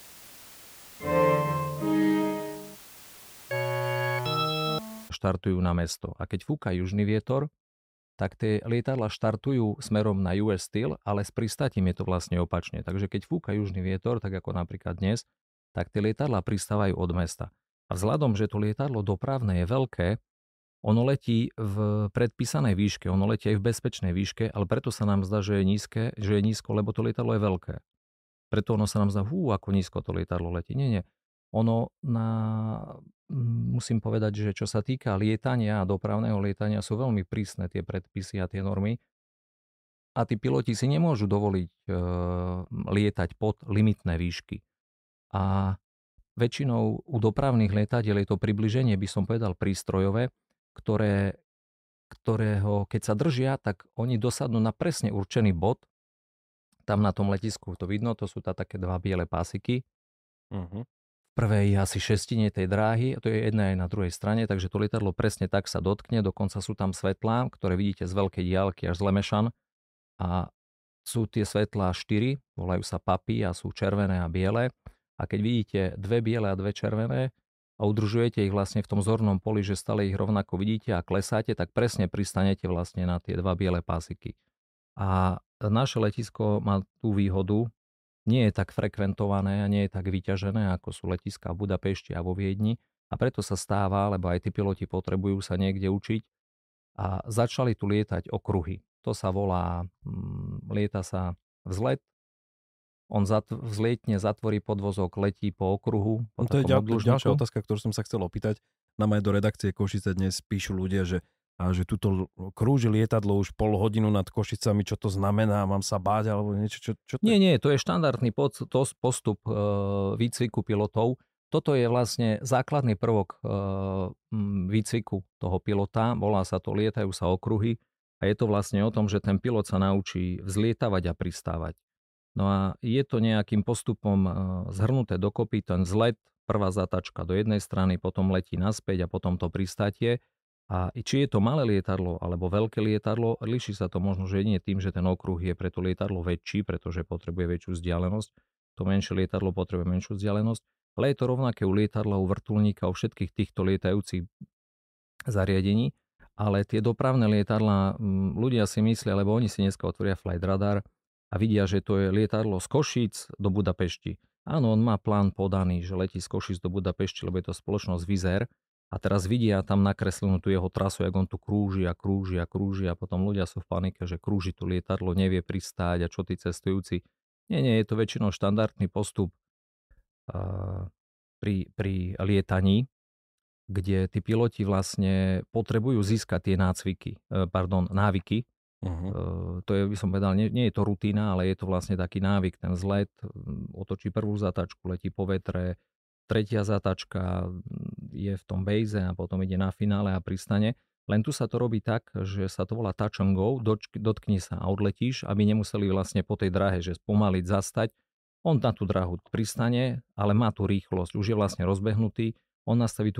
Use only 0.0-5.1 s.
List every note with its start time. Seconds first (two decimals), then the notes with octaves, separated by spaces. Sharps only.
1.04 E2 D3 C5
1.78 G3 D#4 G#4
3.51 B2 C#5
4.26 D#3 E6
4.65 A3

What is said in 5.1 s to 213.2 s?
štartujú na mesto. A keď fúka južný vietor, tak tie lietadla štartujú smerom na US Steel, ale s pristatím je to vlastne opačne. Takže keď fúka južný vietor, tak ako napríklad dnes, tak tie lietadla pristávajú od mesta. A vzhľadom, že to lietadlo dopravné je veľké, ono letí v predpísanej výške, ono letí aj v bezpečnej výške, ale preto sa nám zdá, že je nízke, že je nízko, lebo to lietadlo je veľké. Preto ono sa nám zdá, hú, ako nízko to lietadlo letí. Nie, nie. Ono na, musím povedať, že čo sa týka lietania a dopravného lietania sú veľmi prísne tie predpisy a tie normy. A tí piloti si nemôžu dovoliť e, lietať pod limitné výšky. A väčšinou u dopravných lietadiel je to približenie, by som povedal, prístrojové, ktoré, ktorého keď sa držia, tak oni dosadnú na presne určený bod. Tam na tom letisku to vidno, to sú tá také dva biele pásiky. Uh-huh prvej asi šestine tej dráhy, a to je jedna aj na druhej strane, takže to lietadlo presne tak sa dotkne, dokonca sú tam svetlá, ktoré vidíte z veľkej diálky až z Lemešan a sú tie svetlá štyri, volajú sa papy a sú červené a biele a keď vidíte dve biele a dve červené a udržujete ich vlastne v tom zornom poli, že stále ich rovnako vidíte a klesáte, tak presne pristanete vlastne na tie dva biele pásiky. A naše letisko má tú výhodu, nie je tak frekventované a nie je tak vyťažené, ako sú letiska v Budapešti a vo Viedni a preto sa stáva, lebo aj tí piloti potrebujú sa niekde učiť a začali tu lietať okruhy. To sa volá, mm, lieta sa vzlet, on zat, vzlietne, zatvorí podvozok, letí po okruhu. Po no to je ďal, ďalšia otázka, ktorú som sa chcel opýtať. Na aj do redakcie Košice dnes píšu ľudia, že a že tuto krúži lietadlo už pol hodinu nad Košicami, čo to znamená, mám sa báť alebo niečo, čo, čo to Nie, nie, to je štandardný postup e, výcviku pilotov. Toto je vlastne základný prvok e, výcviku toho pilota, volá sa to lietajú sa okruhy a je to vlastne o tom, že ten pilot sa naučí vzlietavať a pristávať. No a je to nejakým postupom e, zhrnuté dokopy, ten vzlet, prvá zatačka do jednej strany, potom letí naspäť a potom to pristátie a či je to malé lietadlo alebo veľké lietadlo, líši sa to možno, že nie tým, že ten okruh je pre to lietadlo väčší, pretože potrebuje väčšiu vzdialenosť, to menšie lietadlo potrebuje menšiu vzdialenosť, ale je to rovnaké u lietadla, u vrtulníka, u všetkých týchto lietajúcich zariadení, ale tie dopravné lietadla, mm, ľudia si myslia, lebo oni si dneska otvoria flight radar a vidia, že to je lietadlo z Košíc do Budapešti. Áno, on má plán podaný, že letí z Košíc do Budapešti, lebo je to spoločnosť Vizer, a teraz vidia tam nakreslenú tú jeho trasu, jak on tu krúži a krúži a krúži a potom ľudia sú v panike, že krúži tu lietadlo, nevie pristáť a čo tí cestujúci. Nie, nie, je to väčšinou štandardný postup uh, pri, pri lietaní. kde tí piloti vlastne potrebujú získať tie nácviky, e, pardon, návyky. Uh-huh. To je, by som povedal, nie, nie je to rutina, ale je to vlastne taký návyk. Ten zlet otočí prvú zatačku, letí po vetre, tretia zatačka je v tom bejze a potom ide na finále a pristane. Len tu sa to robí tak, že sa to volá touch and go, dotkni sa a odletíš, aby nemuseli vlastne po tej drahe, že spomaliť, zastať. On na tú drahu pristane, ale má tú rýchlosť, už je vlastne rozbehnutý, on nastaví tú